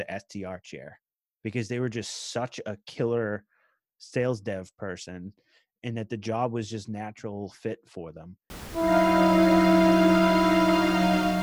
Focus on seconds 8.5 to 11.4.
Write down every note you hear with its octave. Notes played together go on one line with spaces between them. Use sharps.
F#3 D#4 E4 F5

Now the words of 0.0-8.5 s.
SDR chair because they were just such a killer sales dev person and that the job was just natural fit for them.